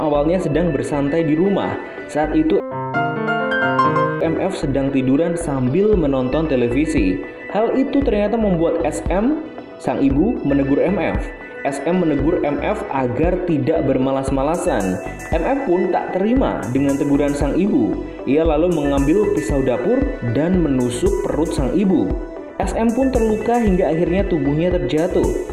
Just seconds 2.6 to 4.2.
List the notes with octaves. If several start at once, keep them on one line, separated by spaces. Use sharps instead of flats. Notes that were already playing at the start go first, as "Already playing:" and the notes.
Already playing: C4
C3
D#3 F5 F6
A3
F5 F6
C4
G6
C3 F5 F6
C5 C6
D#3
C5 C6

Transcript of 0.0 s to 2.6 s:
awalnya sedang bersantai di rumah. Saat itu